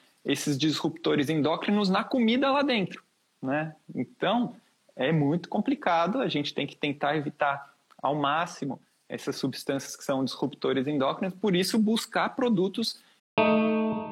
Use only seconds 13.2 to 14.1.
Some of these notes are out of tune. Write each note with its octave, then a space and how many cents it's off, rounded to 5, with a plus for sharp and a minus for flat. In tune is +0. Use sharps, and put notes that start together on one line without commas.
A3 +5 D#4 +0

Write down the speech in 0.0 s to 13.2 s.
esses disruptores endócrinos na comida lá dentro. Né? Então, é muito complicado, a gente tem que tentar evitar ao máximo essas substâncias que são disruptores endócrinos, por isso buscar produtos